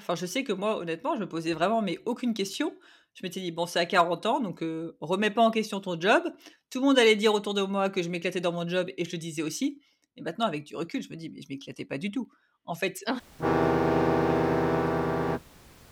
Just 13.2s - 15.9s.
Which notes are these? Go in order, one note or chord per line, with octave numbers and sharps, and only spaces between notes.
E2 C3 D#3 E3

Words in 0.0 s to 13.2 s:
Enfin, je sais que moi, honnêtement, je me posais vraiment mais aucune question. Je m'étais dit bon, c'est à 40 ans, donc euh, remets pas en question ton job. Tout le monde allait dire autour de moi que je m'éclatais dans mon job et je le disais aussi. Et maintenant, avec du recul, je me dis mais je m'éclatais pas du tout. En fait,